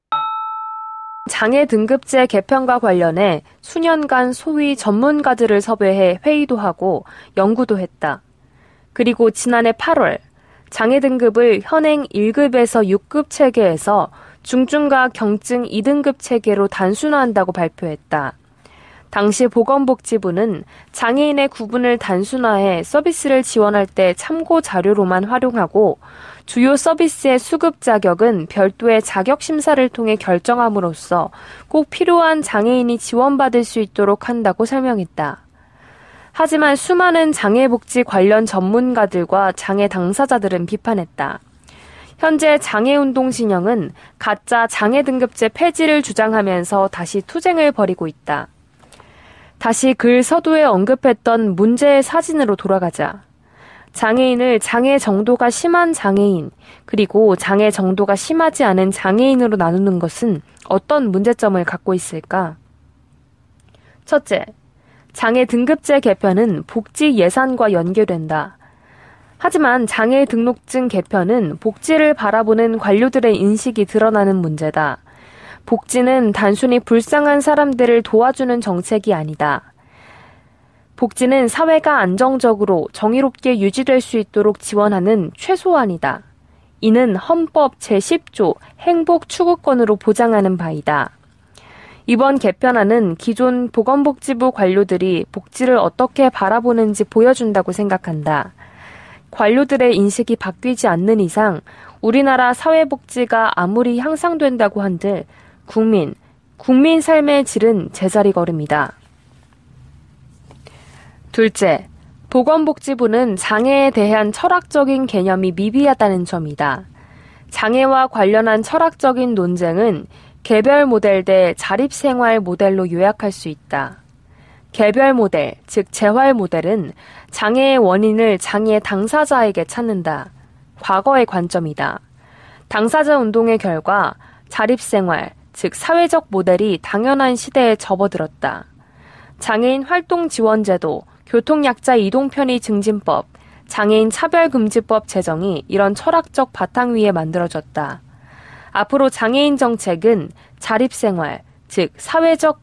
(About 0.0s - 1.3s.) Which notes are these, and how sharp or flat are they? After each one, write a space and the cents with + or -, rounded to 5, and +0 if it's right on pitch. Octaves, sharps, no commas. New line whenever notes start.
A5 +0 E6 +0